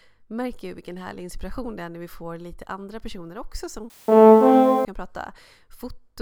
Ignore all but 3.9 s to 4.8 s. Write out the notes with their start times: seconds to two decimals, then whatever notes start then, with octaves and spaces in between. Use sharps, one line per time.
4.08 A3
4.41 C4